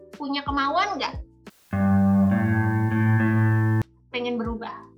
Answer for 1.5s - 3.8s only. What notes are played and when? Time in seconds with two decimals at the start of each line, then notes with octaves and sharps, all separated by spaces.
1.73 G2
2.31 A2
2.91 A2
3.20 A2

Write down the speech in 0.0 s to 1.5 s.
punya kemauan nggak